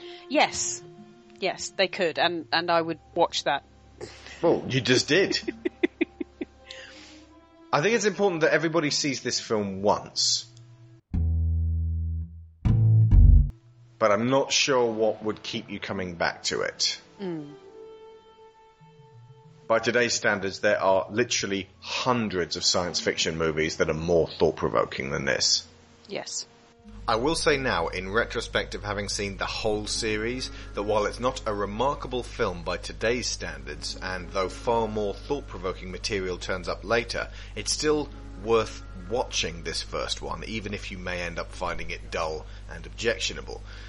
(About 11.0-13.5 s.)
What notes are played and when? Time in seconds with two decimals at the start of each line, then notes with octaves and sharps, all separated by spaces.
11.14 E2
12.65 A2 E3
13.11 F#1 D2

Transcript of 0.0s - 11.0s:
Yes, yes, they could, and and I would watch that. Well, you just did. I think it's important that everybody sees this film once,